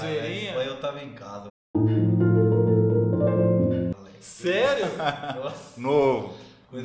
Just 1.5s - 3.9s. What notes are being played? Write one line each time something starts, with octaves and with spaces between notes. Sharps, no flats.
A2 D#4
F3
A2 F4
A4
F3
A#4
A2 A4
F3 A#4
A2 C5
D5
C5
F3
F2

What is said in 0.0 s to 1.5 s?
Espanha eu tava em casa,